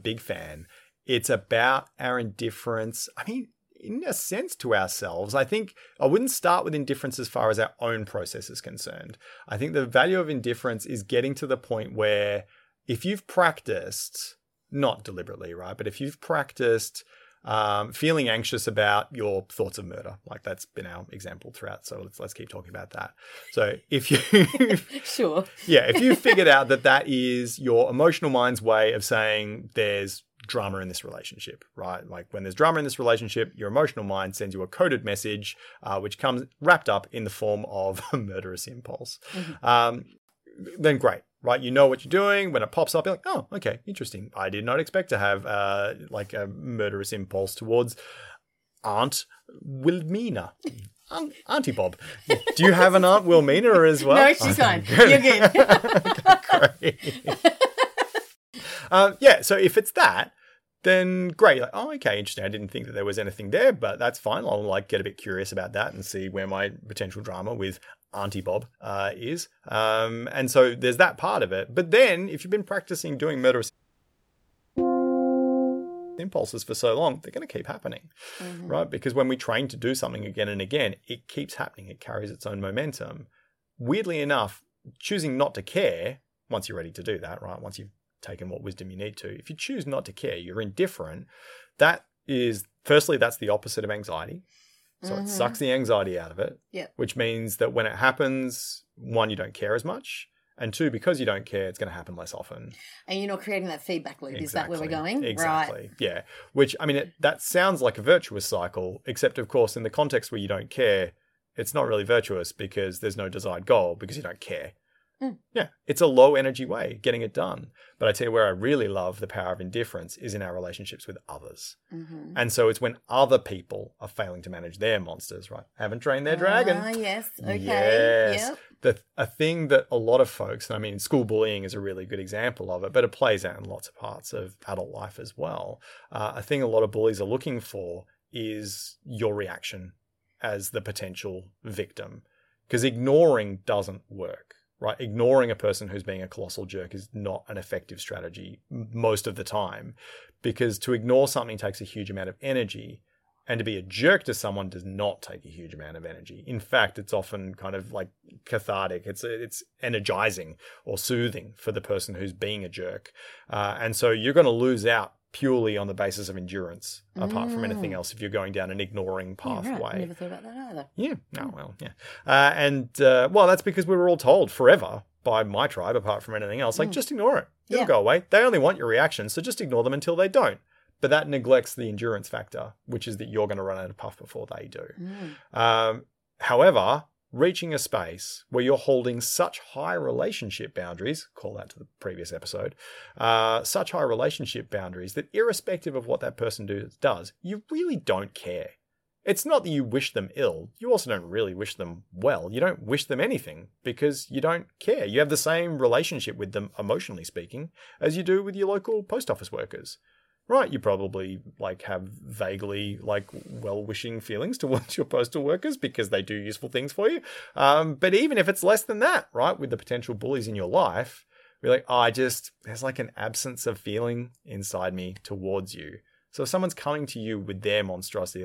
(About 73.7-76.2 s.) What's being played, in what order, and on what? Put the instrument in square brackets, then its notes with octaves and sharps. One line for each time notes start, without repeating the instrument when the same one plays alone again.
[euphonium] C4 [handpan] F4